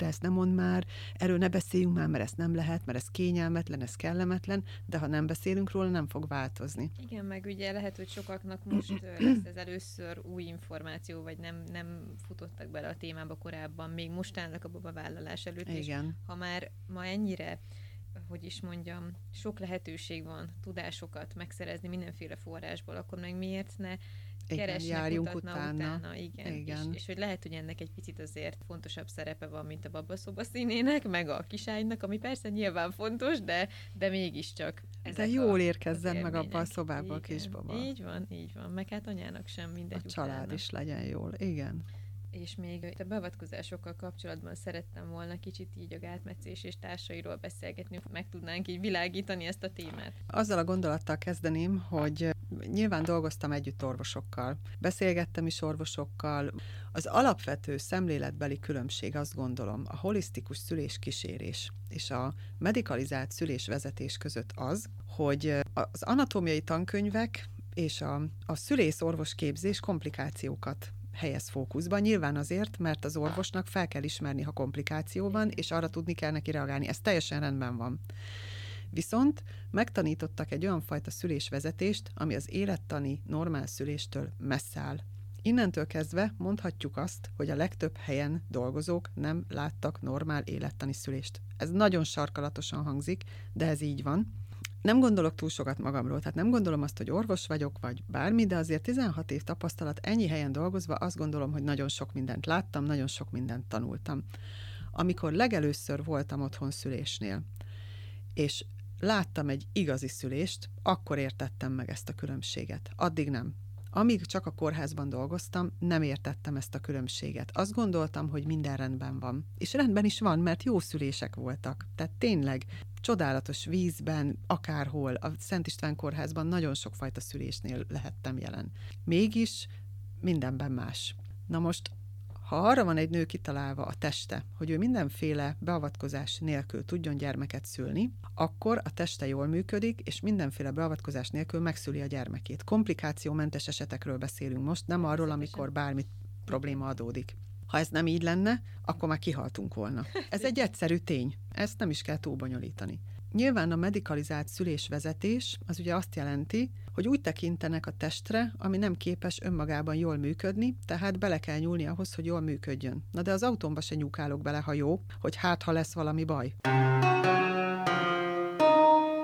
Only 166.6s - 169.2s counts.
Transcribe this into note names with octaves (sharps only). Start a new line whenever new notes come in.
C3
F#4
F#3
F3
D#4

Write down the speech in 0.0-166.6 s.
de ezt nem mond már, erről ne beszéljünk már, mert ezt nem lehet, mert ez kényelmetlen, ez kellemetlen, de ha nem beszélünk róla, nem fog változni. Igen, meg ugye lehet, hogy sokaknak most lesz ez először új információ, vagy nem, nem futottak bele a témába korábban, még most állnak a babavállalás előtt, Igen. ha már ma ennyire hogy is mondjam, sok lehetőség van tudásokat megszerezni mindenféle forrásból, akkor meg miért ne Igen, keresnek, járjunk kutatna utána. utána igen, Igen. És, és hogy lehet, hogy ennek egy picit azért fontosabb szerepe van, mint a babaszoba színének, meg a kiságynak, ami persze nyilván fontos, de, de mégiscsak De ezek jól a, érkezzen meg abba a szobába a Igen. kisbaba. Így van, így van. Meg hát anyának sem mindegy A család utána. is legyen jól. Igen. És még a beavatkozásokkal kapcsolatban szerettem volna kicsit így a gátmetszés és társairól beszélgetni, meg tudnánk így világítani ezt a témát. Azzal a gondolattal kezdeném, hogy nyilván dolgoztam együtt orvosokkal, beszélgettem is orvosokkal. Az alapvető szemléletbeli különbség azt gondolom a holisztikus szüléskísérés és a medikalizált szülésvezetés között az, hogy az anatómiai tankönyvek és a, a szülész-orvos képzés komplikációkat helyez fókuszba. Nyilván azért, mert az orvosnak fel kell ismerni, ha komplikáció van, és arra tudni kell neki reagálni. Ez teljesen rendben van. Viszont megtanítottak egy olyan fajta szülésvezetést, ami az élettani, normál szüléstől messze áll. Innentől kezdve mondhatjuk azt, hogy a legtöbb helyen dolgozók nem láttak normál élettani szülést. Ez nagyon sarkalatosan hangzik, de ez így van. Nem gondolok túl sokat magamról, tehát nem gondolom azt, hogy orvos vagyok, vagy bármi, de azért 16 év tapasztalat ennyi helyen dolgozva azt gondolom, hogy nagyon sok mindent láttam, nagyon sok mindent tanultam. Amikor legelőször voltam otthon szülésnél, és láttam egy igazi szülést, akkor értettem meg ezt a különbséget. Addig nem. Amíg csak a kórházban dolgoztam, nem értettem ezt a különbséget. Azt gondoltam, hogy minden rendben van. És rendben is van, mert jó szülések voltak. Tehát tényleg csodálatos vízben, akárhol, a Szent István kórházban nagyon sokfajta szülésnél lehettem jelen. Mégis mindenben más. Na most ha arra van egy nő kitalálva a teste, hogy ő mindenféle beavatkozás nélkül tudjon gyermeket szülni, akkor a teste jól működik, és mindenféle beavatkozás nélkül megszüli a gyermekét. Komplikációmentes esetekről beszélünk most, nem arról, amikor bármi probléma adódik. Ha ez nem így lenne, akkor már kihaltunk volna. Ez egy egyszerű tény. Ezt nem is kell túlbonyolítani. Nyilván a medikalizált szülésvezetés az ugye azt jelenti, hogy úgy tekintenek a testre, ami nem képes önmagában jól működni, tehát bele kell nyúlni ahhoz, hogy jól működjön. Na de az autómba se nyúkálok bele, ha jó, hogy hát, ha lesz valami baj.